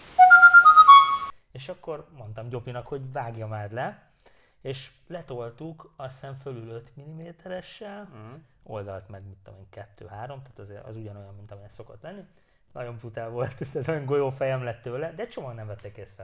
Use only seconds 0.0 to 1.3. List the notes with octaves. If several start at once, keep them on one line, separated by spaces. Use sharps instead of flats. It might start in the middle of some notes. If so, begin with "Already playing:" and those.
F#5
F6
F6
F6
D#6
D#6
C#6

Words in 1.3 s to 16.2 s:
És akkor mondtam Gyopinak, hogy vágja már le, és letoltuk azt hiszem fölül 5 mm-essel, uh-huh. oldalt meg, mit tudom én, 2-3, tehát az, az ugyanolyan, mint amilyen szokott lenni. Nagyon brutál volt, tehát nagyon golyó fejem lett tőle, de csomóan nem vettek észre.